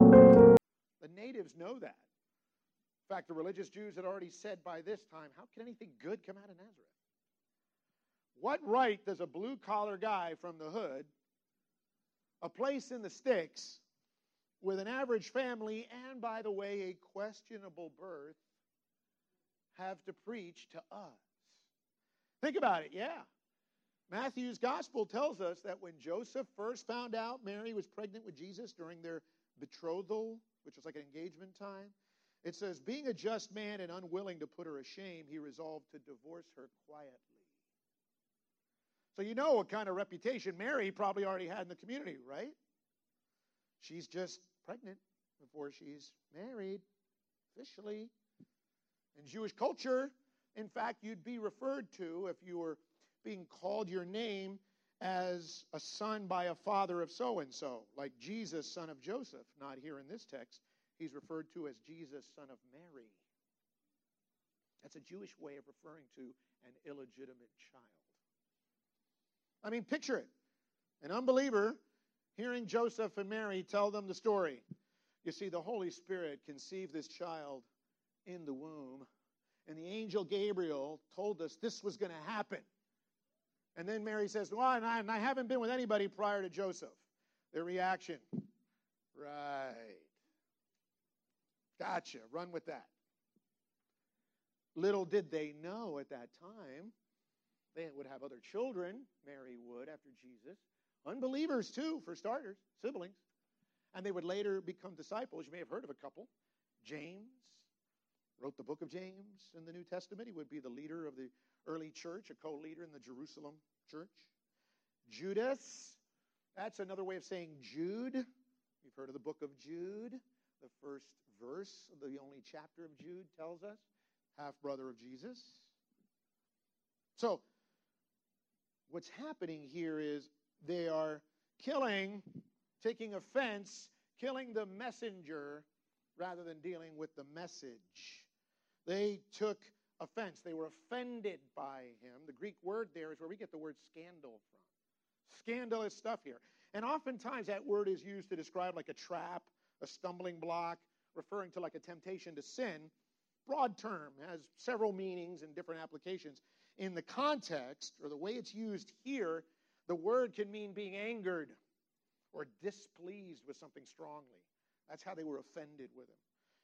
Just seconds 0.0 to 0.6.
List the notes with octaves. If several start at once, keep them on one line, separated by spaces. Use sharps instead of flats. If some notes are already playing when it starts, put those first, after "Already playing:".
Already playing: A#2 F#3 A3 C4
C5
A#4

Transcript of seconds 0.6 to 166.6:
The natives know that. In fact, the religious Jews had already said by this time, how can anything good come out of Nazareth? What right does a blue collar guy from the hood a place in the sticks with an average family and, by the way, a questionable birth have to preach to us. Think about it, yeah. Matthew's gospel tells us that when Joseph first found out Mary was pregnant with Jesus during their betrothal, which was like an engagement time, it says, being a just man and unwilling to put her ashame, he resolved to divorce her quietly. So you know what kind of reputation Mary probably already had in the community, right? She's just pregnant before she's married officially. In Jewish culture, in fact, you'd be referred to if you were being called your name as a son by a father of so and so, like Jesus, son of Joseph. Not here in this text. He's referred to as Jesus, son of Mary. That's a Jewish way of referring to an illegitimate child. I mean, picture it. An unbeliever hearing Joseph and Mary tell them the story. You see, the Holy Spirit conceived this child in the womb, and the angel Gabriel told us this was going to happen. And then Mary says, Well, and I, and I haven't been with anybody prior to Joseph. Their reaction, right. Gotcha. Run with that. Little did they know at that time they would have other children, Mary would, after Jesus. Unbelievers, too, for starters, siblings. And they would later become disciples. You may have heard of a couple. James wrote the book of James in the New Testament. He would be the leader of the early church, a co leader in the Jerusalem church. Judas, that's another way of saying Jude. You've heard of the book of Jude. The first verse of the only chapter of Jude tells us half brother of Jesus. So, what's happening here is they are killing, taking offense, killing the messenger rather than dealing with the message. They took offense. They were offended by him. The Greek word there is where we get the word scandal from. Scandalous stuff here. And oftentimes that word is used to describe like a trap, a stumbling block, referring to like a temptation to sin. Broad term, has several meanings and different applications. In the context, or the way it's used here, the word can mean being angered or displeased with something strongly. That's how they were offended with him.